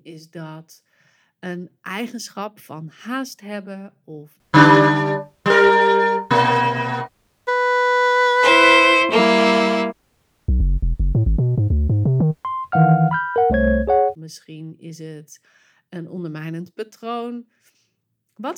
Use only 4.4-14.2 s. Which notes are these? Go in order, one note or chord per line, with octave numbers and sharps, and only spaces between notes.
D3 G3 D4
G3 A#4
B2 A#3
B4
E4 C5
G3 A#3 E4
B1
F#1
E1
F#1
A2
G#1
B2
G#2
D2
G#2
C3
D#3
C6
D#3 E3 F5 F#5 F6
B5 F6 G6
A#4 F#5
C2 A3 C5 C#5 G#6
G#4 C#5 F#5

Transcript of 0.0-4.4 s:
is dat een eigenschap van haast hebben, of